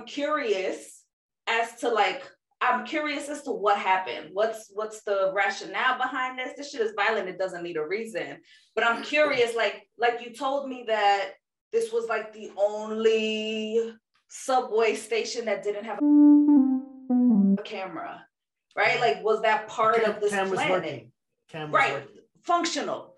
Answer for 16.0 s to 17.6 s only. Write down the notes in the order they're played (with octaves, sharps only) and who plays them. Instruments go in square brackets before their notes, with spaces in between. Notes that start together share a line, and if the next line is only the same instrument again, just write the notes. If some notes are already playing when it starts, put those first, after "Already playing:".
Already playing: [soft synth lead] D4
D4
C4
B3
A3
G3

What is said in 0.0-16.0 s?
curious as to like i'm curious as to what happened what's what's the rationale behind this this shit is violent it doesn't need a reason but i'm curious like like you told me that this was like the only subway station that didn't have